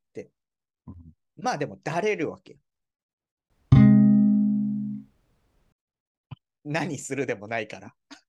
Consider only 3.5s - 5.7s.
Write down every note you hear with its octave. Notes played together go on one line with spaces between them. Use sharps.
C3 G#3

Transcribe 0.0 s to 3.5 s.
て、うんまあでも、だれるわけよ。